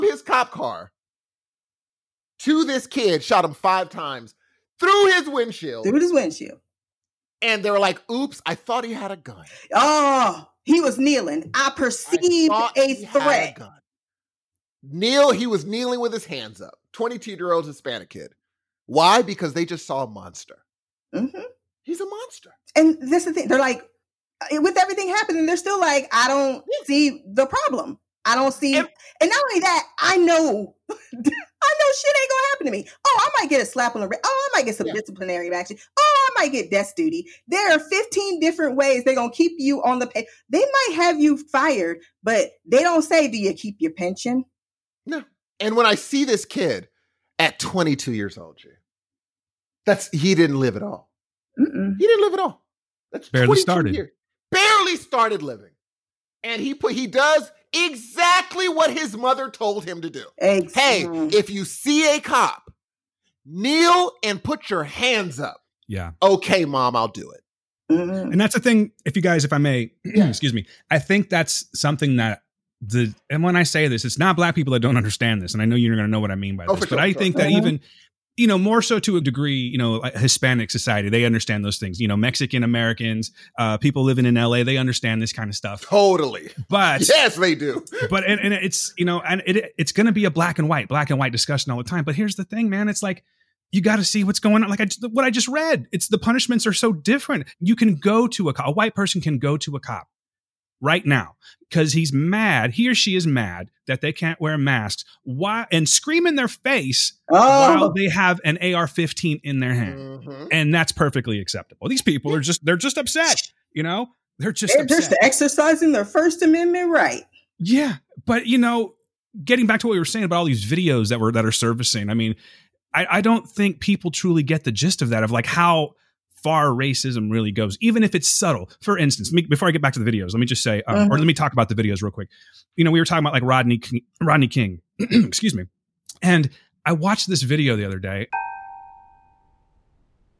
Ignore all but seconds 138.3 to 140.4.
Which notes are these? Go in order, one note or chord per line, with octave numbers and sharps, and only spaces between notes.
G5 A5 A#5 G6 D#7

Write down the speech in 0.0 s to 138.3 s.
his cop car to this kid, shot him five times through his windshield, Through his windshield. and they were like, "Oops, I thought he had a gun." Oh, he was kneeling. I I perceived thought a threat. gun. Kneel, he was kneeling with his hands up. 22 year old Hispanic kid. Why? Because they just saw a monster. hmm He's a monster. And this is the thing. They're like, Eh, with everything happening, they're still like, I don't see the problem. I don't see. And- And, not only that, I know, I know shit ain't gonna happen to me. Oh, I might get a slap on the wrist. Oh, I might get some Yeah. disciplinary action. Oh, I might get desk duty. There are 15 different ways they're gonna keep you on the pay. They might have you fired, but they don't say, do you keep your pension? No. And when I see this kid at 22 years old, G, that's he didn't live at all. Mm-mm. He didn't live at all. That's Barely started. years. Barely started living. And he put he does exactly what his mother told him to do. Ex- Hey, Mm. if you see a cop, kneel and put your hands up. Yeah. Okay, mom, I'll do it. And that's the thing, if you guys, if I may, excuse me, I think that's something that the, and when I say this, it's not black people that don't understand this. And I know you're going to know what I mean by Oh, this, for but sure, I sure. think that Mhm. even, you know, more so to a degree, you know, Hispanic society, they understand those things. You know, Mexican Americans, uh, people living in LA, they understand this kind of stuff. Totally. But Yes, they do. but and, and it's you know and it it's going to be a black and white black and white discussion all the time but here's the thing man it's like you got to see what's going on like I, what i just read it's the punishments are so different you can go to a cop a white person can go to a cop right now because he's mad he or she is mad that they can't wear masks why and scream in their face while Oh, they have an ar-15 in their hand Mhm. and that's perfectly acceptable these people are just they're just upset you know they're just they're upset. just exercising their First Amendment right. Yeah, but you know, getting back to what we were saying about all these videos that were that are surfacing, I mean, I, I don't think people truly get the gist of that of like how far racism really goes, even if it's subtle. For instance, me, before I get back to the videos, let me just say, um, or Mhm. let me talk about the videos real quick. You know, we were talking about like Rodney King, Rodney King, excuse me, and I watched this video the other day,